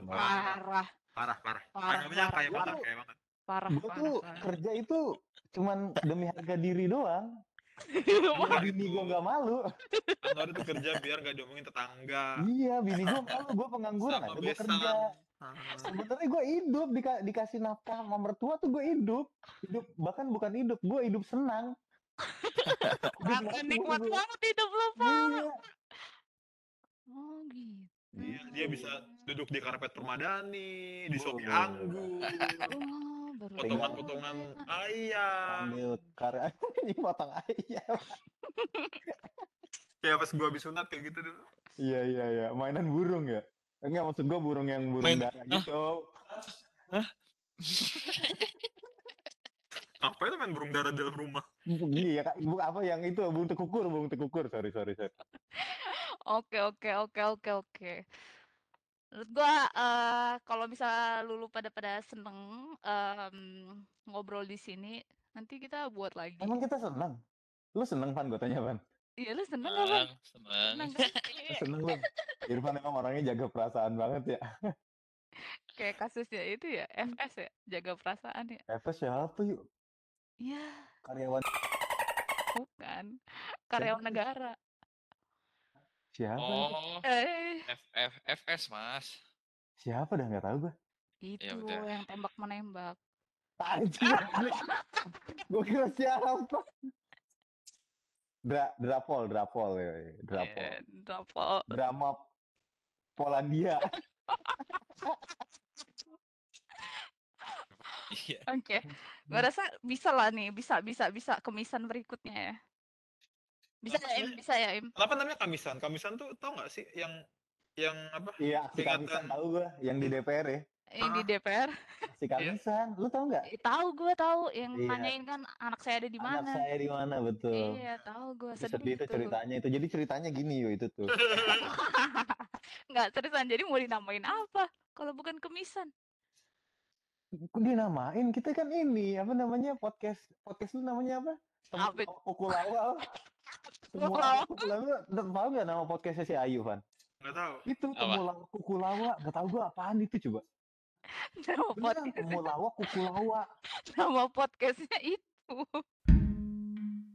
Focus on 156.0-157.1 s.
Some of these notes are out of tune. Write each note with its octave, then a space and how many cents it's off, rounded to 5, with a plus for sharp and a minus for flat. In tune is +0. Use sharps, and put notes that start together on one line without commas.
G#3 +10